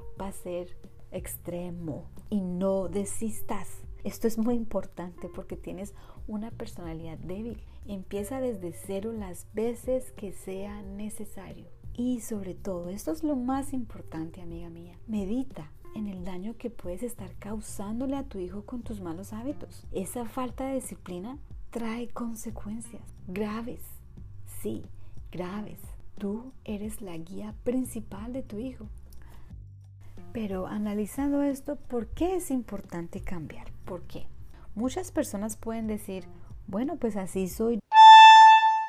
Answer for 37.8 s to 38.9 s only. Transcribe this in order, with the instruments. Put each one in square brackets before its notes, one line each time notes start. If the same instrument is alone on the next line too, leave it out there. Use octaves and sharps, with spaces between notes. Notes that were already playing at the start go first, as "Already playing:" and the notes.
[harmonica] A5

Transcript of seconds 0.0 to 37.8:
va a ser extremo y no desistas. Esto es muy importante porque tienes una personalidad débil. Empieza desde cero las veces que sea necesario. Y sobre todo, esto es lo más importante, amiga mía. Medita en el daño que puedes estar causándole a tu hijo con tus malos hábitos. Esa falta de disciplina trae consecuencias graves. Sí, graves. Tú eres la guía principal de tu hijo. Pero analizando esto, ¿por qué es importante cambiar? ¿Por qué? Muchas personas pueden decir, bueno, pues así soy